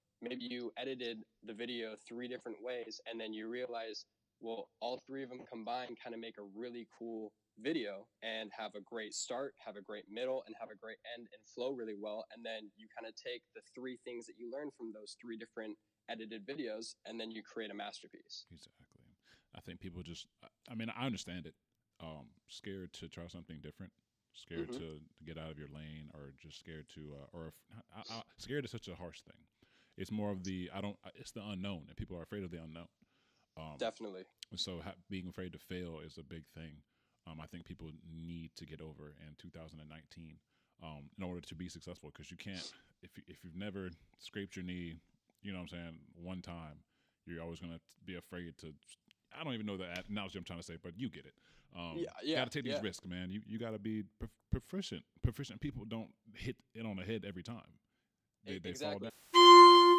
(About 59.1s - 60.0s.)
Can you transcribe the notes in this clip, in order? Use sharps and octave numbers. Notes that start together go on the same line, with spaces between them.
F4 C6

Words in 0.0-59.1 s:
maybe you edited the video three different ways, and then you realize well, all three of them combined kind of make a really cool video and have a great start, have a great middle, and have a great end and flow really well. And then you kind of take the three things that you learn from those three different edited videos and then you create a masterpiece. Exactly. I think people just. I- mean, I understand it. Um, scared to try something different. Scared Mhm. to, to get out of your lane, or just scared to, uh, or if, I, I, scared is such a harsh thing. It's more of the I don't. It's the unknown, and people are afraid of the unknown. Um, Definitely. so ha- being afraid to fail is a big thing. Um, I think people need to get over in 2019 um, in order to be successful because you can't if you, if you've never scraped your knee, you know what I'm saying, one time, you're always gonna be afraid to. I don't even know the analogy I'm trying to say, but you get it. Um, Yeah, yeah, Got to take these yeah. risks, man. You you got to be prof- proficient. Proficient people don't hit it on the head every time. They, they fall exactly.